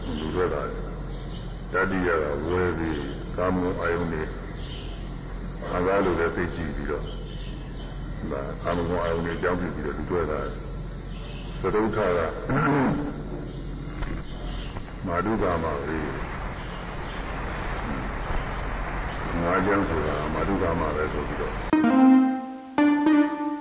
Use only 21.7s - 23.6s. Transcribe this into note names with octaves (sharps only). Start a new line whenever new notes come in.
D#4
A#3
C4
D4
D#4
D4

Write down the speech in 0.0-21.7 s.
လူတွေတာတတိယကဝဲပြီးကာမဂုဏ်အာယုန်တွေအကားလိုလည်းသိကြည့်ပြီးတော့ဒါကာမဂုဏ်အာယုန်တွေကြောင်းပြပြီးတော့လူတွေတာသရုပ်ထကမာဓုကာမပဲငါးကျမ်းဆိုတာမာဓုကာမပဲဆိုပြီးတော့